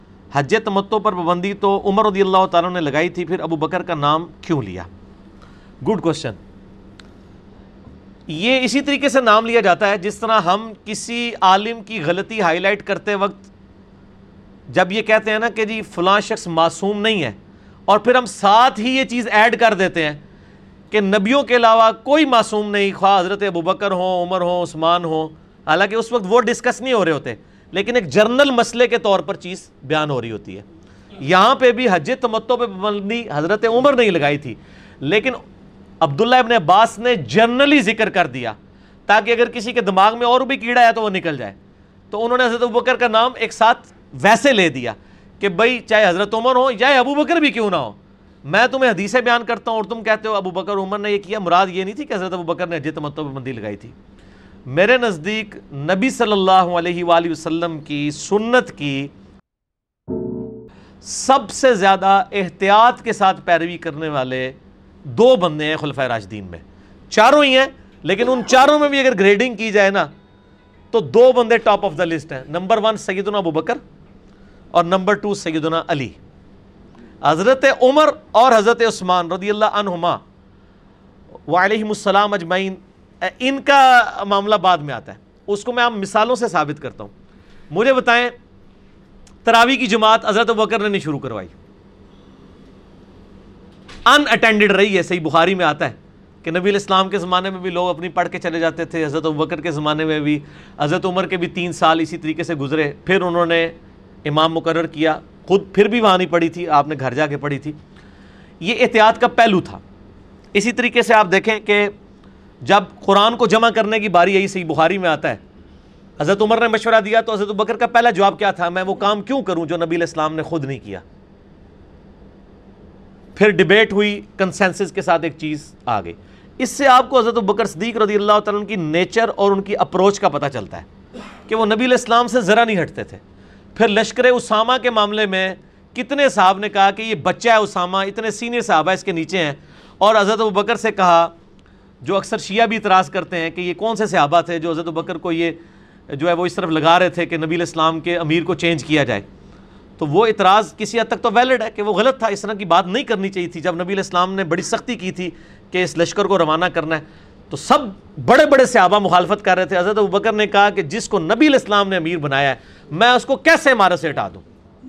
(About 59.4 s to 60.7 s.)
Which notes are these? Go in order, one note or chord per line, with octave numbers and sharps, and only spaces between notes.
C#2 B2 F#3 A3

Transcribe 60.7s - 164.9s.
سب سے زیادہ احتیاط کے ساتھ پیروی کرنے والے دو بندے ہیں خلفۂ راشدین میں۔ چاروں ہی ہیں، لیکن ان چاروں میں بھی اگر گریڈنگ کی جائے نا، تو دو بندے ٹاپ آف دا لسٹ ہیں۔ Number one Sayyidina Abu Bakr اور نمبر ٹو سیدنا علی۔ حضرت عمر اور حضرت عثمان رضی اللہ عنہما وعلیہم السلام اجمعین، ان کا معاملہ بعد میں آتا ہے۔ اس کو میں آپ مثالوں سے ثابت کرتا ہوں۔ مجھے بتائیں تراوی کی جماعت حضرت بکر نے نہیں شروع کروائی۔ ان اٹینڈڈ رہی ہے، صحیح بخاری میں آتا ہے کہ نبی الاسلام کے زمانے میں بھی لوگ اپنی پڑھ کے چلے جاتے تھے، حضرت بکر کے زمانے میں بھی۔ حضرت عمر کے بھی تین سال اسی طریقے سے گزرے۔ پھر انہوں نے امام مقرر کیا، خود پھر بھی وہاں نہیں پڑھی تھی، آپ نے گھر جا کے پڑھی تھی۔ یہ احتیاط کا پہلو تھا۔ اسی طریقے سے آپ دیکھیں کہ جب قرآن کو جمع کرنے کی باری یہی صحیح بخاری میں آتا ہے۔ حضرت عمر نے مشورہ دیا تو حضرت بکر کا پہلا جواب کیا تھا، میں وہ کام کیوں کروں جو نبی الاسلام نے خود نہیں کیا؟ پھر ڈبیٹ ہوئی کنسنسس کے ساتھ ایک چیز آ گئی۔ اس سے آپ کو حضرت بکر صدیق رضی اللہ تعالیٰ کی نیچر اور ان کی اپروچ کا پتہ چلتا ہے کہ وہ نبی الاسلام سے ذرا نہیں ہٹتے تھے۔ پھر لشکر اسامہ کے معاملے میں کتنے صاحب نے کہا کہ یہ بچہ ہے اسامہ، اتنے سینئر صحابہ اس کے نیچے ہیں۔ اور حضرت بکر سے کہا جو اکثر شیعہ بھی اعتراض کرتے ہیں کہ یہ کون سے صحابہ تھے جو حضرت بکر کو یہ جو ہے وہ اس طرف لگا رہے تھے کہ نبی الاسلام کے امیر کو چینج کیا جائے۔ تو وہ اعتراض کسی حد تک تو ویلڈ ہے کہ وہ غلط تھا، اس طرح کی بات نہیں کرنی چاہیے تھی۔ جب نبی الاسلام نے بڑی سختی کی تھی کہ اس لشکر کو روانہ کرنا ہے، تو سب بڑے بڑے صحابہ مخالفت کر رہے تھے۔ حضرت بکر نے کہا کہ جس کو نبی الاسلام نے امیر بنایا ہے، میں اس کو کیسے عمارت سے ہٹا دوں؟